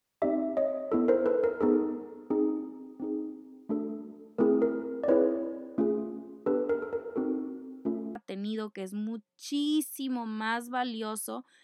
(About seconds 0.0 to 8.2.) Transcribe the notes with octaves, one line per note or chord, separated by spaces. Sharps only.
C4 D#4 G4 D5 E5
C#5 D#5
B3 E4 A4
A#4 C5
A4 B4
A#4
B3 D#4 G#4 A4
C4 D#4 G#4
C4 D#4 G#4
A3 D4 F#4 A4
A3 C4 E4 G#4 A#4
A#4
D5
C4 E4 G#4 B4 C#5
A3 C#4 F4 G#4
B3 D4 G4 A4 B4
A#4
A4
A#4
C4 D#4 F#4 A4
A3 C#4 F4 A4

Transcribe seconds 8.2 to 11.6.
ha tenido que es muchísimo más valioso